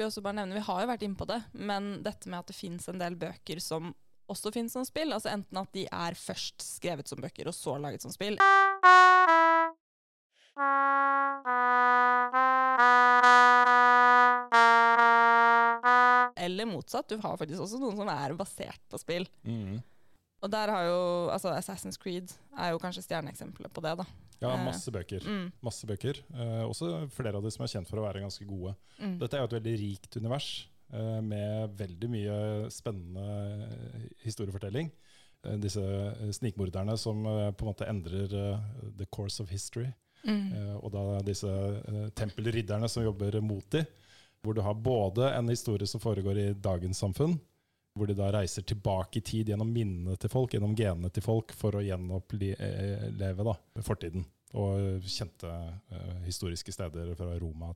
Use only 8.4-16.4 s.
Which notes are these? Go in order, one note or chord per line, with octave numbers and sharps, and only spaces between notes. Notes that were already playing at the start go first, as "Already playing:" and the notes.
Already playing: G4
F#4
E4
C#4
B3
C4
B3
B3
B3
A#3
A#3
B3